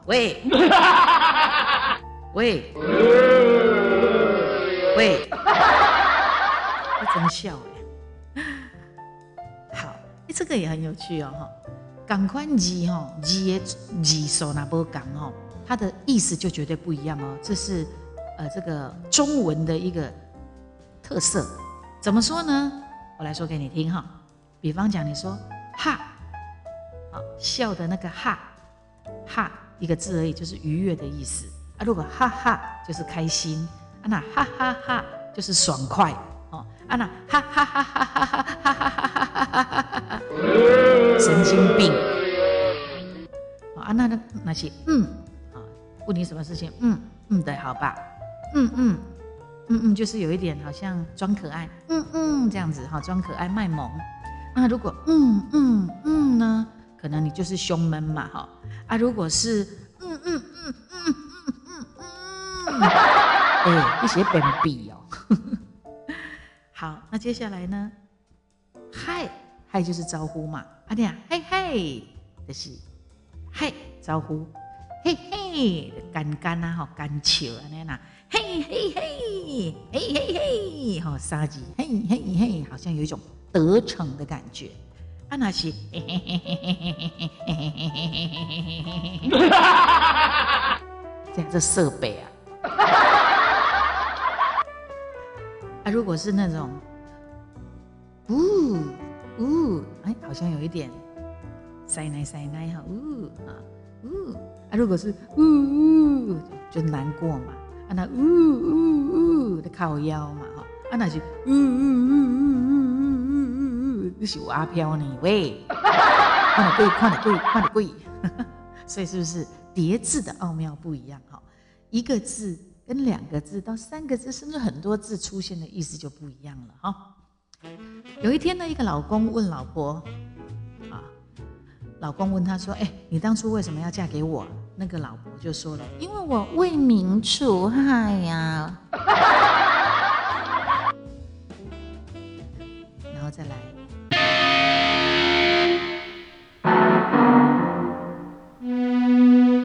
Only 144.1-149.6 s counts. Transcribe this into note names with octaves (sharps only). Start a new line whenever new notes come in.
F4 D#5
E2 F#3 A3 F#4 G#5 A5
D3 A#3 B3
F2
B3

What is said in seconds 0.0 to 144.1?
喂，喂，喂，我真笑哎。好，哎，这个也很有趣哦哈。赶快字吼，字的字数那不讲吼，它的意思就绝对不一样哦。这是呃这个中文的一个特色。怎么说呢？我来说给你听哈。比方讲，你说哈，啊笑的那个哈，哈一个字而已，就是愉悦的意思啊。如果哈哈就是开心啊，那哈哈哈就是爽快哦啊，那哈哈哈哈哈哈哈哈哈哈哈哈，神经病啊，那那那些嗯啊，问你什么事情？嗯嗯的好吧，嗯嗯。嗯嗯，就是有一点好像装可爱，嗯嗯这样子哈，装可爱卖萌。那如果嗯嗯嗯呢，可能你就是胸闷嘛哈。啊，如果是嗯嗯嗯嗯嗯嗯嗯， 哎，一些本笔哦。好，那接下来呢？嗨嗨就是招呼嘛，阿弟啊，嘿嘿，就是嗨招呼，嘿嘿干干啊，好干笑啊那呐。嘿嘿嘿，嘿嘿嘿，好杀鸡，嘿嘿嘿，好像有一种得逞的感觉。啊，那是嘿嘿嘿嘿嘿嘿嘿嘿嘿嘿嘿嘿嘿嘿这样这设备啊。啊，如果是那种，呜呜，哎，好像有一点塞奶塞奶哈，呜啊呜。啊，如果是呜呜，就难过嘛。啊，那呜呜呜的靠腰嘛哈，啊那是呜呜呜呜呜呜呜，那是我阿飘呢喂，快点跪，快点跪，快点跪，所以是不是叠字的奥妙不一样哈？一个字跟两个字到三个字，甚至很多字出现的意思就不一样了哈。有一天呢，一个老公问老婆啊，老公问他说：“哎，你当初为什么要嫁给我？”那个老婆就说了：“因为我为民除害呀。”然后再来，